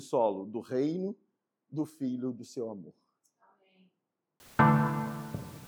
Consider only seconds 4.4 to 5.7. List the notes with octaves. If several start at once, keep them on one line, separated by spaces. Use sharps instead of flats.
D3 E3 A3 D4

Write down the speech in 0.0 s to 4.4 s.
solo do reino do Filho do seu amor. Amém.